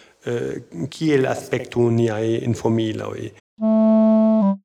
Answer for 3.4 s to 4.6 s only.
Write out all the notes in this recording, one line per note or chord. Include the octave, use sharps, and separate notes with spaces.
A3
G3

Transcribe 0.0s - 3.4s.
uh, kiel aspektu niai informilo